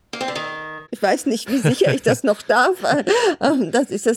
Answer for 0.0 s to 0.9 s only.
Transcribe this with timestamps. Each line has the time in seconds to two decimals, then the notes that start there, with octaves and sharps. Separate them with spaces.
0.13 A#3
0.21 C4
0.28 D3
0.35 D#3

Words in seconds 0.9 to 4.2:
Ich weiß nicht, wie sicher ich das noch darf, äh, dass ich das